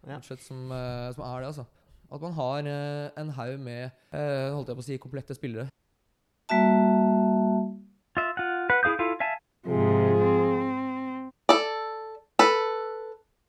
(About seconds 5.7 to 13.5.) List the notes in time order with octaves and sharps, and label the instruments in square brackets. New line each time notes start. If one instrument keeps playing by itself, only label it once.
[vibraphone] G3 A#3 F#4 E5 A5
[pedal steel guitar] F4 E5
F4 F#5
B4 F#5
E4 G#4 F5 D#6 G6
E4 F4 A4 F5
E5 F5 G#5 A5
[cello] G#2 C3 [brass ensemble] F3 F4 G#4
[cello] C4
[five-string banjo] A4 D5
A4 B4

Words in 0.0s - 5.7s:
Ja. Som, eh, som er det, altså. At man har eh, en haug med holdt jeg på å si komplette spillere.